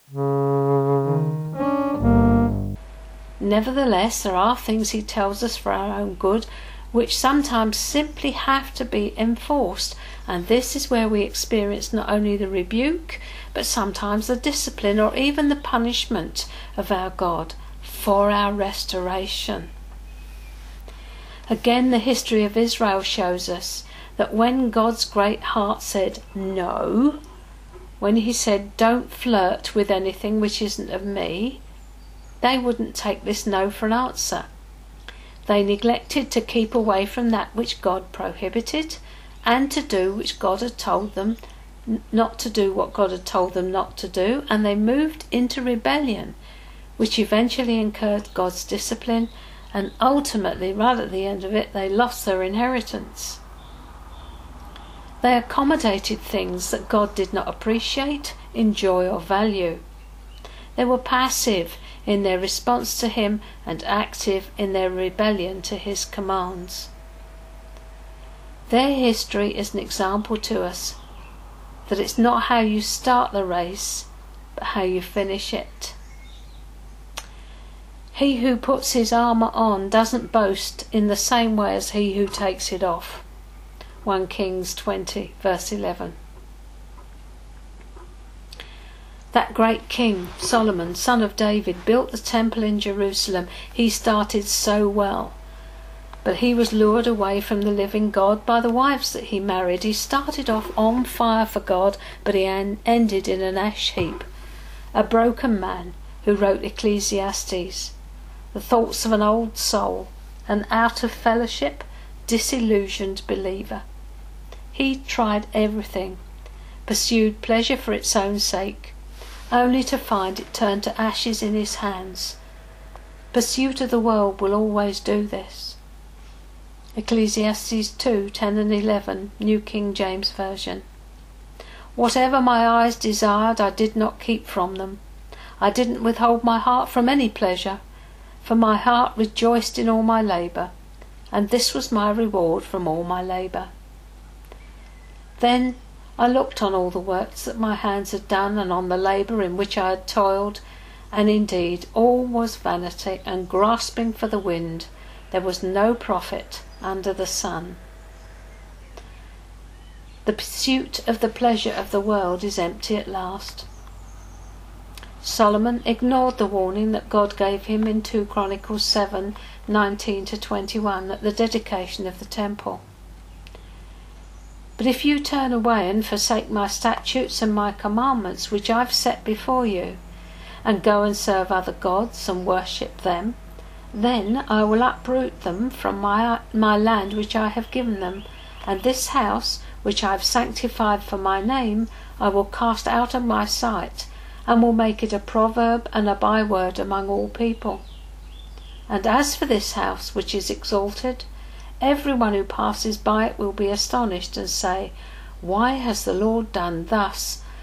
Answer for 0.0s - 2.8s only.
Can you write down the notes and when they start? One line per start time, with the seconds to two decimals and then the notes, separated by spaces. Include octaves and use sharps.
0.10 C#3
1.05 D#3
1.56 C#4 D4
1.99 G1 A#3